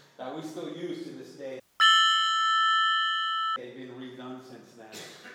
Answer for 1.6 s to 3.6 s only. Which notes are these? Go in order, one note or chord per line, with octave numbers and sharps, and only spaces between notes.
E6 A6 F#7 G7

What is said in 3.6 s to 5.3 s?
They've been redone since then.